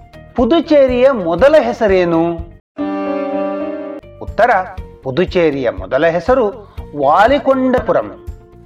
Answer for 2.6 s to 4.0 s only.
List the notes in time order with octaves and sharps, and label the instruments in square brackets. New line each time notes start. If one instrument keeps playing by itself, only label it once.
[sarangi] G3 [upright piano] D4
[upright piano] C#4
[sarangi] G3 [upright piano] D4
[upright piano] D#4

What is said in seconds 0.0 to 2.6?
ಪುದುಚೇರಿಯ ಮೊದಲ ಹೆಸರೇನು?